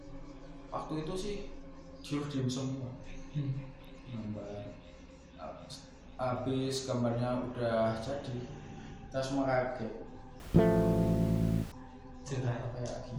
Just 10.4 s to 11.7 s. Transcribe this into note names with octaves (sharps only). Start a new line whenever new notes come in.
A1 F3 G#3 A3